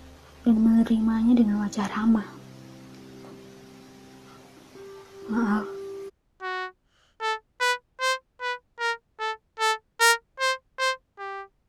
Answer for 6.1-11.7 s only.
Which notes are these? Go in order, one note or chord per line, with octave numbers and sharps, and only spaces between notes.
F#4
A4
B4
C5
B4
A#4
A4
A4
A#4
C5
C5
G4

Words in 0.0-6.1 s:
dan menerimanya dengan wajah ramah. Maaf